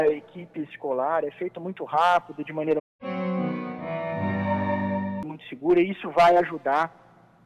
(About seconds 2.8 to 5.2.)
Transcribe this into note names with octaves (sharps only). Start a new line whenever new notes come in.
F#3 C4 C#5
D#3 B3
E3 D5 A#5
G2 B2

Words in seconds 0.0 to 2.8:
a equipe escolar. É feito muito rápido, de maneira